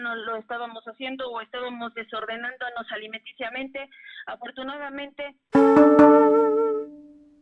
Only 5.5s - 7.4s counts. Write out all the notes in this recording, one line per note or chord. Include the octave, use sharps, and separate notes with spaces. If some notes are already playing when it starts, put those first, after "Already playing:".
C#4 A4
D4
D4